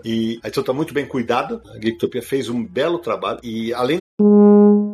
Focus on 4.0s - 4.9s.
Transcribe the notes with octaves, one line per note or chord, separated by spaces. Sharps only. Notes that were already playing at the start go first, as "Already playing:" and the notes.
G#3